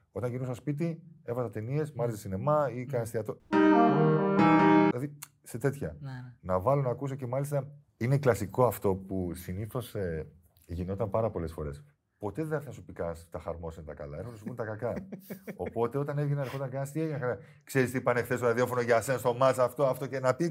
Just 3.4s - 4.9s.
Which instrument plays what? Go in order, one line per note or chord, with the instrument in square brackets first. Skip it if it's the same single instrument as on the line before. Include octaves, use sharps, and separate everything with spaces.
[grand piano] G3 [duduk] D#4
[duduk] A#3
C#3
D#3
G3
[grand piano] E3 [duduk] D#4
[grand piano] G3 [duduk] D#4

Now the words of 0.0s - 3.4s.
Όταν γυρνούσα σπίτι, έβαζα ταινίες, μ' άρεσε σινεμά ή κάνα εστιατόριο.